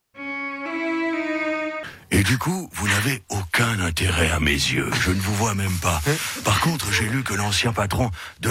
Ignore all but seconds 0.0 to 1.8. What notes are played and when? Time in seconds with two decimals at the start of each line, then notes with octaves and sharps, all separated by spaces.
0.17 C#4
0.66 E4
1.13 D#4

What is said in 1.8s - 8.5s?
Et du coup, vous n'avez aucun intérêt à mes yeux. Je ne vous vois même pas. Par contre, j'ai lu que l'ancien patron de